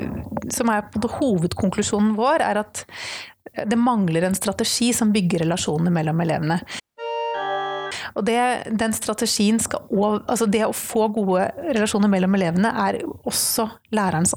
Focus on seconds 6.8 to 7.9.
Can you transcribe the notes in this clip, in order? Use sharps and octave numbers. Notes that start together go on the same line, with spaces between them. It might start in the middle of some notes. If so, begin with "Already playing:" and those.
A#4 D5 A#5
D3 G4 G5 G#5